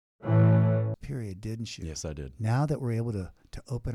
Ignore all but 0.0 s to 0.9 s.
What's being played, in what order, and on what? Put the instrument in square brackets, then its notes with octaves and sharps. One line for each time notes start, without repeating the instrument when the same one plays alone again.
[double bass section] A2 E3 A3 C#4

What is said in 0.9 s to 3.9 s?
period, didn't you? yes, I did. Now that we're able to, to open